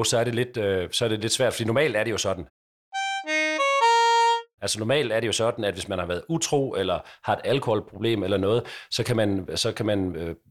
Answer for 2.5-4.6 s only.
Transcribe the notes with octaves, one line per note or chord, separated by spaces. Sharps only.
G5
D#4
C#5
A#4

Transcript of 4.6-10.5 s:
Altså normalt er det jo sådan, at hvis man har været utro, eller har et alkoholproblem eller noget, så kan man, så kan man øh,